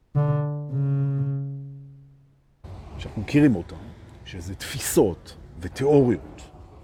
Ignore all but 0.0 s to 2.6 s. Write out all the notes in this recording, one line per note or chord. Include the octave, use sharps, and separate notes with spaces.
D3
C#3